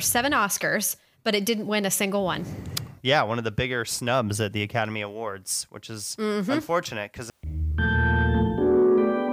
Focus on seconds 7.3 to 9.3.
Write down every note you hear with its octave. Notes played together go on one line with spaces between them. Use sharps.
D#2
D#2 A#2 F3 A3 A5 G6
A3 B3 D4 F#4 G#4
B3 D5 G5 B5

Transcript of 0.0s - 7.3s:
seven Oscars, but it didn't win a single one. yeah one of the bigger snubs at the academy awards which is mm-hmm. unfortunate because